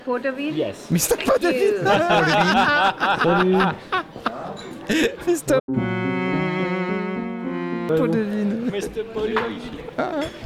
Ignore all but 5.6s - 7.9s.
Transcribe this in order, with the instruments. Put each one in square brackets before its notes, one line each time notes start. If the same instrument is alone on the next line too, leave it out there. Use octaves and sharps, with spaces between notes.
[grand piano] C3
[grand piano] A#2 [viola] F#3
[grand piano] C3
C#3
D#3
F3
G#3
A#3
[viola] F3 [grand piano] C4
[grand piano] A#3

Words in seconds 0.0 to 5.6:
Porterville? Yes. Mr. Podevine Mr.